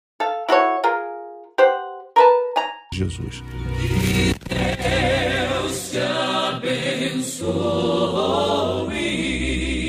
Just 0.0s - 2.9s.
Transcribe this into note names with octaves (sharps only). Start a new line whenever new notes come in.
A4 F5
E4 F#4 A4 C#5
F4 G#4 A#4
G4 C5 F#5
A#4 B4 A5
G#5 A#5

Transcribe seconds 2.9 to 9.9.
Jesus. Que Deus te abençoe.